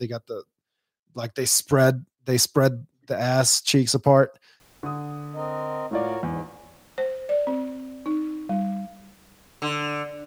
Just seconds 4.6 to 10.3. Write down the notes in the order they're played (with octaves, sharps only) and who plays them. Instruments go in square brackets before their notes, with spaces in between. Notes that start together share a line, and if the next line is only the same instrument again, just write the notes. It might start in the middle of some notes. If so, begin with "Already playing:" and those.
[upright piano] D3 D#6
[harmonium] C4 A#4 D#5
[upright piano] A2 F4 D5 [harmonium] F#4 A#4 C#5
[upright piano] E2 [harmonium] G#2
[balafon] C5
D5
C4
D#4
G3
[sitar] D3